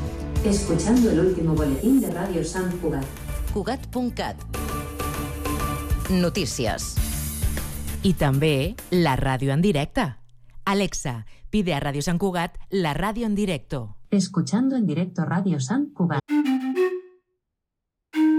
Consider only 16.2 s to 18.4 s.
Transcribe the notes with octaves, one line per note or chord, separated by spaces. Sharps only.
D4
C4
C4
F#4
D#4